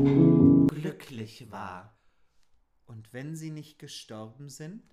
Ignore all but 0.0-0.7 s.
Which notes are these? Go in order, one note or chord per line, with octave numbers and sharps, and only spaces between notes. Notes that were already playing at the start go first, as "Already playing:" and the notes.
Already playing: B1 C#3
E3
F#2